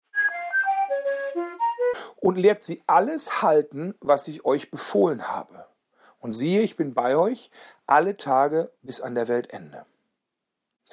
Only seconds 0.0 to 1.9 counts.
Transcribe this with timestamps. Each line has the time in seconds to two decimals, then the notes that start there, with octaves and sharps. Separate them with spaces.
0.14 G#6
0.31 F5
0.53 G6
0.66 G5
0.89 C#5
1.02 C#5
1.34 F4
1.59 A#5
1.78 B4